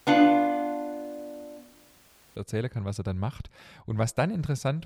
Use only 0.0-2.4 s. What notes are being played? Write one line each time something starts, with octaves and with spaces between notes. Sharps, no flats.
B3 D4 F4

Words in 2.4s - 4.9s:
erzählen kann, was er dann macht. Und was dann interessant